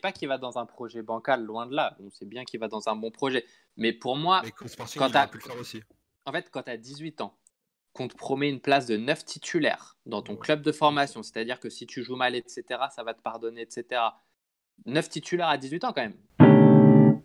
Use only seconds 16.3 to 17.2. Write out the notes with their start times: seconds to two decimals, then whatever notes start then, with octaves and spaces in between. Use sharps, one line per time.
16.40 B2 D3 D#3 A3 C#4 G4